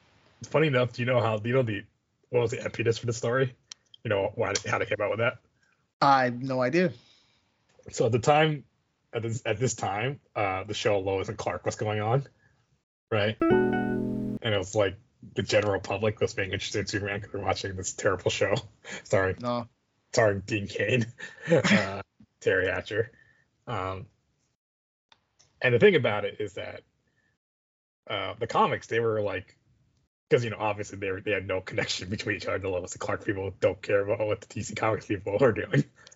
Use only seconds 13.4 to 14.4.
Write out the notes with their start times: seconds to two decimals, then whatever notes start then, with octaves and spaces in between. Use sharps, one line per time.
13.42 E4
13.50 B2 G#3 B3 D4 F#4
13.73 F#4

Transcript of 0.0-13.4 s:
funny enough, do you know how you know the what was the impetus for the story? You know why how they came out with that? I have no idea. So at the time, at this at this time, uh, the show Lois and Clark was going on, right?